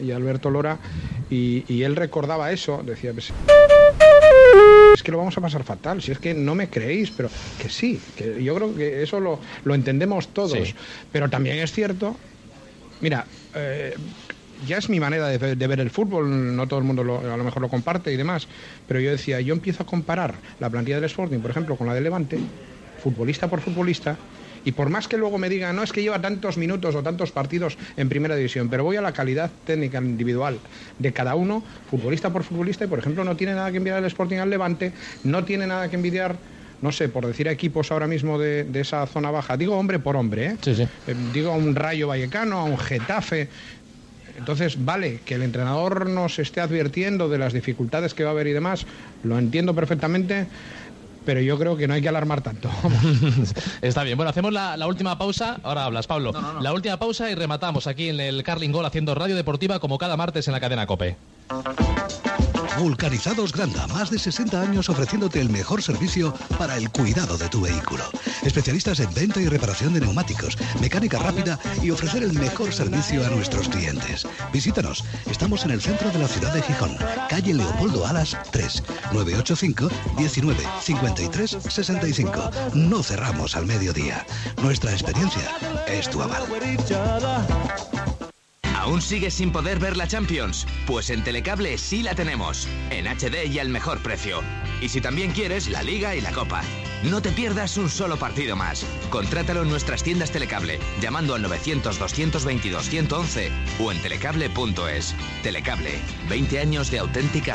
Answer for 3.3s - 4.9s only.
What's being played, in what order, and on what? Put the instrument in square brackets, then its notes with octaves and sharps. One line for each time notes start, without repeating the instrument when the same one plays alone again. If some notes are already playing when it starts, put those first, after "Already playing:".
[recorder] D5
D5
D#5
D5
D#5
C5
B4
G4
G#4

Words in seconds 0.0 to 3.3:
y a Alberto Lora, y, él recordaba eso, decía, pues